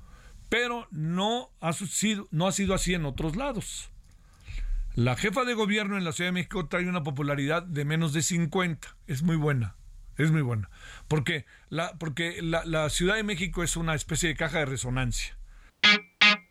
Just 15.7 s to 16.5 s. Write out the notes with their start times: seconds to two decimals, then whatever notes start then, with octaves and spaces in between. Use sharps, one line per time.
15.85 G#3
16.22 G#3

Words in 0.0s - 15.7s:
pero no ha, sido, no ha sido así en otros lados. La jefa de gobierno en la Ciudad de México trae una popularidad de menos de 50. Es muy buena. Es muy buena. Porque, la, porque la, Ciudad de México es una especie de caja de resonancia.